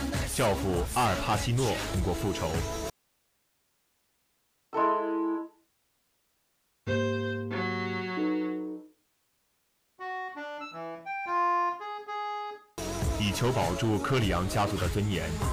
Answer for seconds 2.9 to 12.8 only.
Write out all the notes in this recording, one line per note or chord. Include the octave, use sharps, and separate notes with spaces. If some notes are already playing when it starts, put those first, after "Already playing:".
G#3 E4 A4 E6
G#2 A#3 G4 C5
F#3
D#4 A4 B4
F#4
D4
E6
E3
G5
F4
G#4
G#4